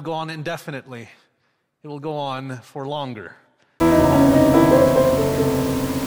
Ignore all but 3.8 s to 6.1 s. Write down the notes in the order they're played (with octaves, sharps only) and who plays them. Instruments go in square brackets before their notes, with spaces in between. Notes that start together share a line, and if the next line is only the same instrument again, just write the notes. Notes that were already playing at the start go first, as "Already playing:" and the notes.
Already playing: [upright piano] E2 E4
D#4
F#1
C#4
C3
D#4
D#3 E4
C5
C#5
E2
C5
F#1
A4
C3 A4